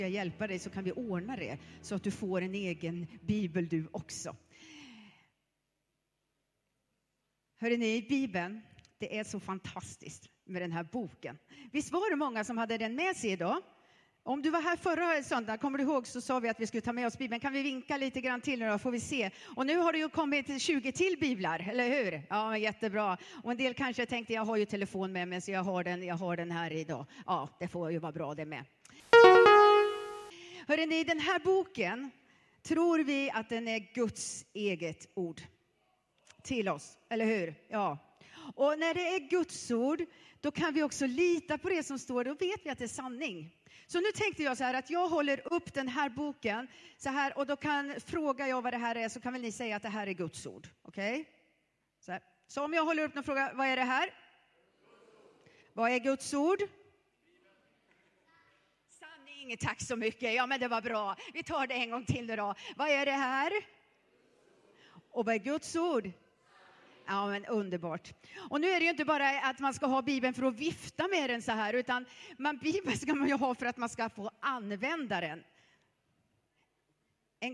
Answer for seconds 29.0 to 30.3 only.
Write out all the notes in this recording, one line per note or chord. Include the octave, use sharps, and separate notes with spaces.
A#4
F#4
A#4
G#4